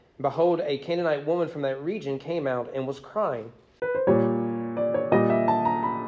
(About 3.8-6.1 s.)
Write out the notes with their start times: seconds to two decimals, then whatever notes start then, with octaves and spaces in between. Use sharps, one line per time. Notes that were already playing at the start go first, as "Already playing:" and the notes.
3.82 B4
3.95 C5
4.07 A#2 G3 C#5
4.77 D5
4.94 C#5
5.12 A#2 G3 D#5
5.30 E5
5.48 A5
5.65 A#5
5.83 B5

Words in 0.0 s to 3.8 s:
behold, a Canaanite woman from that region came out and was crying,